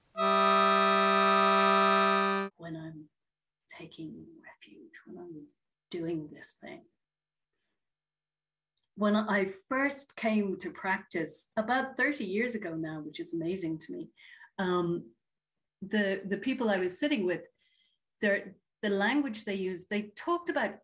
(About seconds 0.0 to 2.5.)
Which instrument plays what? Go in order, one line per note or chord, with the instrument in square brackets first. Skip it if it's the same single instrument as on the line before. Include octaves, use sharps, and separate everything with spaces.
[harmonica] G3 E5 D#6